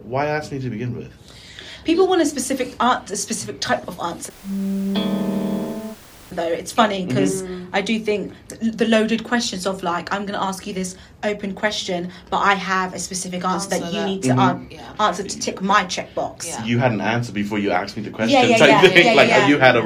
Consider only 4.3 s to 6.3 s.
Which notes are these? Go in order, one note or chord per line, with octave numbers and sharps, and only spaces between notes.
G3
D#2 G#3 A3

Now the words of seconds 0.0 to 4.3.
why ask me to begin with People want a specific answer, a specific type of answer.